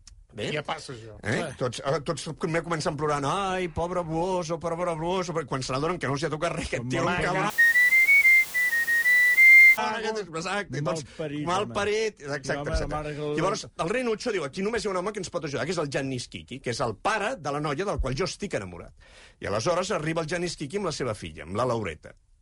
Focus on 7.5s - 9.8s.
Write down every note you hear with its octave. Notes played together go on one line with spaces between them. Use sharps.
A#6
B6
C7
C#7
C7
B6
A#6
A#6
B6
C7